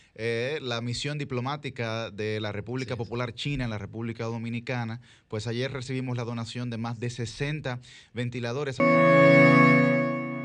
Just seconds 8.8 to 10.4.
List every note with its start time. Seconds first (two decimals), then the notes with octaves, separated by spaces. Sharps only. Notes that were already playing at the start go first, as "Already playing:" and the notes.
Already playing: C#3 E3 B3 C#5